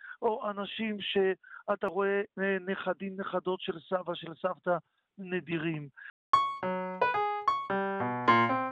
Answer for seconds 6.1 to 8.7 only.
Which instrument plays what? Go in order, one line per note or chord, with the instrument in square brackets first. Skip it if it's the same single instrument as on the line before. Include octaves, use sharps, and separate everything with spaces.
[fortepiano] C#6
F#3
B4
G#4
C#6
G3
B2
A#2
C4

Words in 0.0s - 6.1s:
או אנשים שאתה רואה אה, נכדים, נכדות של סבא, של סבתא נדירים.